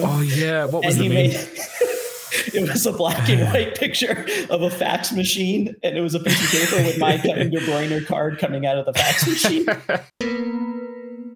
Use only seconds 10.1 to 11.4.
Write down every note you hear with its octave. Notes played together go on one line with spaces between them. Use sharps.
A#3 B3 A#4 B4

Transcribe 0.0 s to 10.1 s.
oh yeah, what was and the he made it was a black and white picture of a fax machine, and it was a piece of paper with my Kevin De Bruyne card coming out of the fax machine.